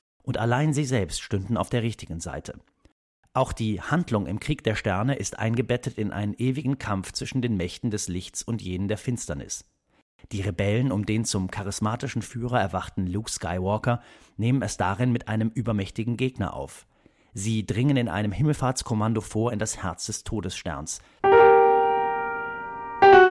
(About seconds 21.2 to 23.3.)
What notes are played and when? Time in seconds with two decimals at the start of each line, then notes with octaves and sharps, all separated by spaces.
21.24 G4
21.32 A#4
21.39 G4
23.02 G4
23.13 F#4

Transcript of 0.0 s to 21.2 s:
und allein sie selbst stünden auf der richtigen Seite. Auch die Handlung im Krieg der Sterne ist eingebettet in einen ewigen Kampf zwischen den Mächten des Lichts und jenen der Finsternis. Die Rebellen um den zum charismatischen Führer erwachten Luke Skywalker nehmen es darin mit einem übermächtigen Gegner auf. Sie dringen in einem Himmelfahrtskommando vor in das Herz des Todessterns.